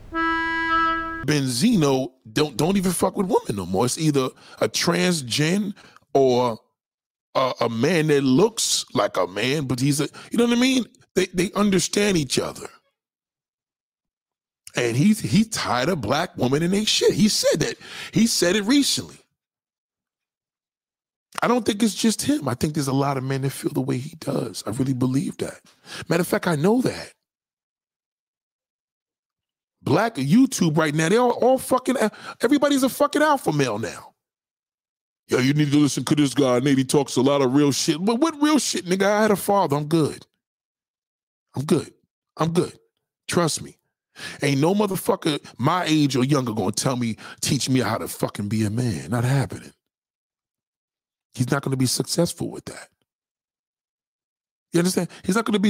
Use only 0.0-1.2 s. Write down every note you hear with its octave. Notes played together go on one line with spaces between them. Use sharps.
E4